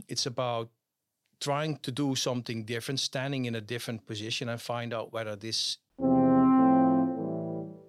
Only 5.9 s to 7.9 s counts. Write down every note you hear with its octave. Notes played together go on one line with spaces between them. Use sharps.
E2 C3 F3 C4
A2 F3
A2 E3 G3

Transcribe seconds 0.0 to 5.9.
It's about trying to do something different, standing in a different position and find out whether this